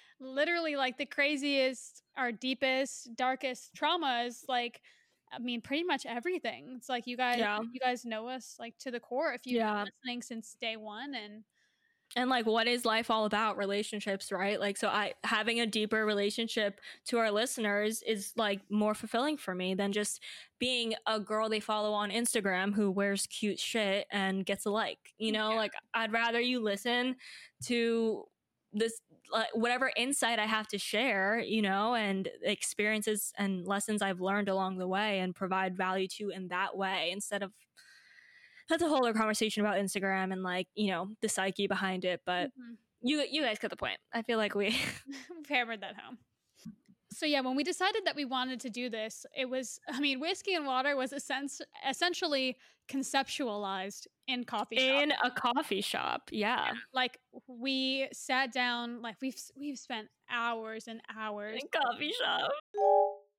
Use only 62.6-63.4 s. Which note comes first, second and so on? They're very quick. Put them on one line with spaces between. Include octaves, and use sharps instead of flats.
G#4 G5 D5 G#5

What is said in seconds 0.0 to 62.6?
literally like the craziest, our deepest, darkest traumas like I mean, pretty much everything. It's like you guys, yeah. you guys know us like to the core if you've yeah. been listening since day one, and and like what is life all about? Relationships right? Like so i having a deeper relationship to our listeners is like more fulfilling for me than just being a girl they follow on instagram who wears cute shit and gets a like you know? Yeah. like i'd rather you listen to this like whatever insight i have to share you know and experiences and lessons i've learned along the way and provide value to in that way instead of that's a whole other conversation about Instagram and like you know the psyche behind it. But mm-hmm. you you guys get the point. I feel like we hammered that home. So yeah, when we decided that we wanted to do this, it was I mean, whiskey and water was essence- essentially conceptualized in coffee shop. in a coffee shop. Yeah. like we sat down like we've we've spent hours and hours In coffee shops.